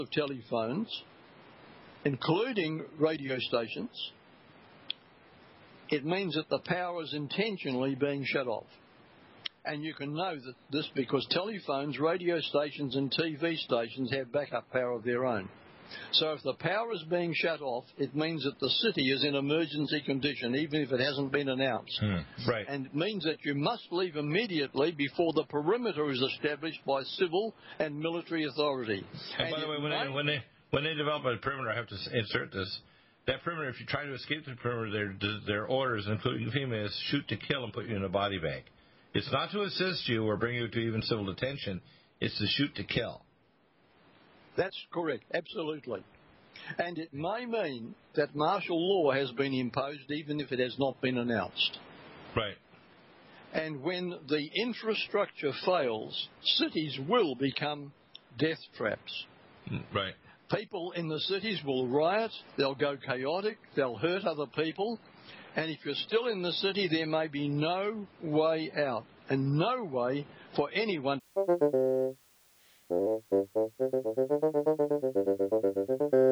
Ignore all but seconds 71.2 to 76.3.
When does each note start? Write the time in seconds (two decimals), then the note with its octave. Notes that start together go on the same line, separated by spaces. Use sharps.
71.36 G3
71.48 F3
71.61 D3
71.73 C3
72.90 F2
72.99 G2
73.07 A2
73.32 G2
73.56 A2
73.80 C3
73.93 C3
74.05 A2
74.17 C3
74.30 D3
74.42 D#3
74.54 D3
74.66 D#3
74.79 D3
74.90 D3
75.02 C3
75.15 G2
75.26 G2
75.39 G2
75.51 A2
75.63 G2
75.76 G2
75.88 C3
76.00 D3
76.13 C3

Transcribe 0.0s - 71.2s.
of telephones, including radio stations, it means that the power is intentionally being shut off. And you can know that this because telephones, radio stations, and TV stations have backup power of their own. So if the power is being shut off, it means that the city is in emergency condition, even if it hasn't been announced. Hmm. Right. And it means that you must leave immediately before the perimeter is established by civil and military authority. And, by the way, when may- they, when they when they develop a perimeter, I have to insert this. That perimeter, if you try to escape the perimeter, their their orders, including FEMA, is shoot to kill and put you in a body bag. It's not to assist you or bring you to even civil detention. It's to shoot to kill. That's correct, absolutely. And it may mean that martial law has been imposed even if it has not been announced. Right. And when the infrastructure fails, cities will become death traps. Mm, Right. People in the cities will riot, they'll go chaotic, they'll hurt other people, and if you're still in the city, there may be no way out and no way for anyone